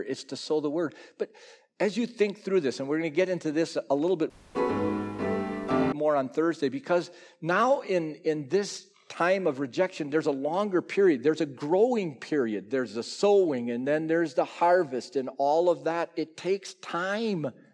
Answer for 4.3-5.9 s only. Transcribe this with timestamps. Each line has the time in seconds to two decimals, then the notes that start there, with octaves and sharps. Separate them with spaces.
4.55 B3 C#4 F#4 G#4 A4 B4
4.69 G#2
5.19 G2 A3 G4
5.68 A1 F2 D3 G4 E5 D6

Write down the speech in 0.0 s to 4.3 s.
It's to sow the word. But as you think through this, and we're going to get into this a little bit